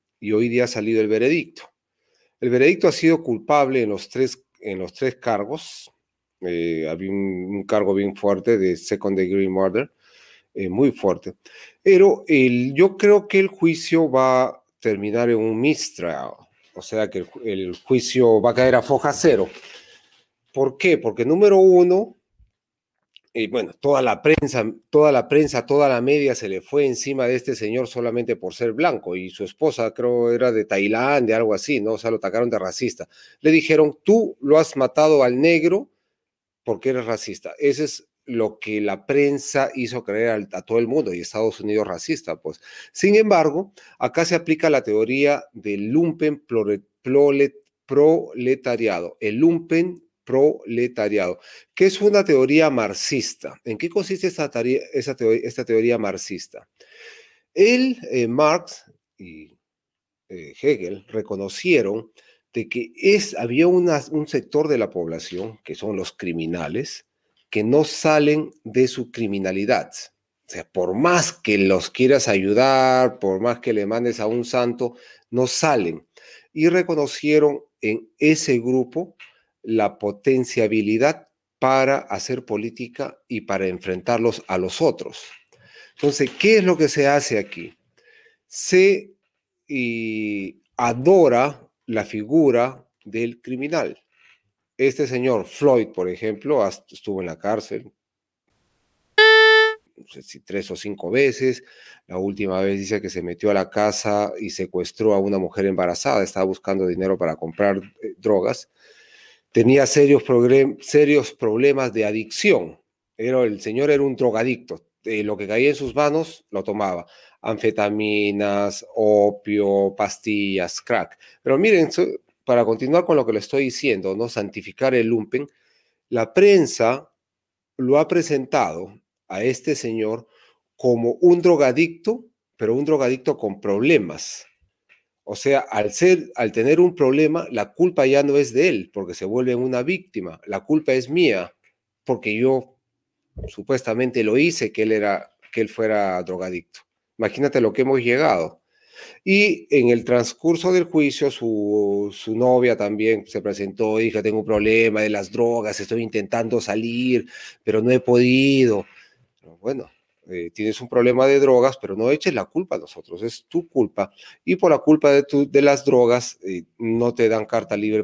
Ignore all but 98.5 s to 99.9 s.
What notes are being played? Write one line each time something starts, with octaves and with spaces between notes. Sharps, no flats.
A4